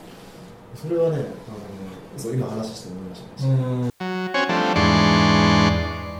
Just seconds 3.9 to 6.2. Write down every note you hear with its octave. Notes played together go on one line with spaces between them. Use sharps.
F#3
C4 C#4 F#4 C#5 G#5
F3 G3 A3 C4 D4
E2 G#2 D4 D5 C6 C#6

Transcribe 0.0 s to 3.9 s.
それはね、あのそう今話して思いました